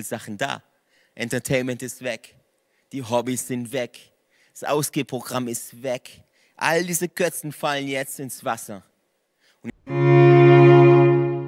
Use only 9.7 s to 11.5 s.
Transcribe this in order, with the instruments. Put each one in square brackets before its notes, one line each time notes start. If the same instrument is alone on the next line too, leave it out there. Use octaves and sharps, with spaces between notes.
[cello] C#3 F4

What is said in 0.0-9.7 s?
Sachen da. Entertainment ist weg. Die Hobbys sind weg. Das Ausgehprogramm ist weg. All diese Götzen fallen jetzt ins Wasser. Und